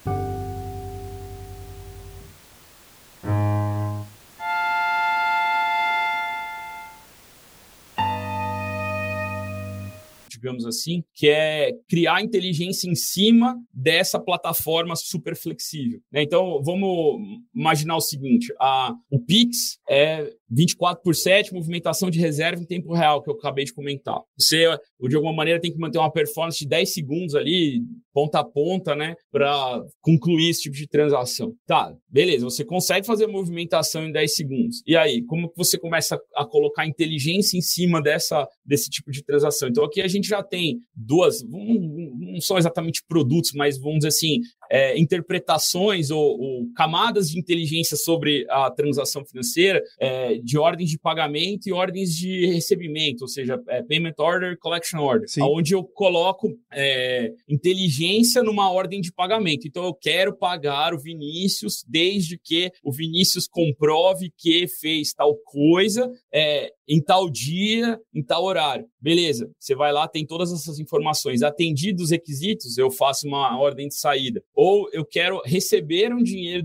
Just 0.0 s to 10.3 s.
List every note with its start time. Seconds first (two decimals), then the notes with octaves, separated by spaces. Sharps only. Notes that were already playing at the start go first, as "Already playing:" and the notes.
0.06 G1 F2 D3 G4 F#5
3.23 G#2
4.40 F5 A5
7.98 G2 B3 D#5 A5 A#5